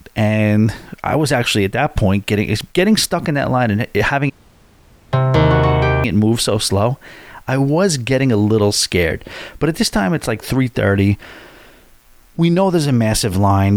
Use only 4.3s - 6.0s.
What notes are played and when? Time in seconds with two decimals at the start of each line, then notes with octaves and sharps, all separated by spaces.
5.13 C3
5.34 D#2
5.51 F#4
5.63 F#4
5.82 G4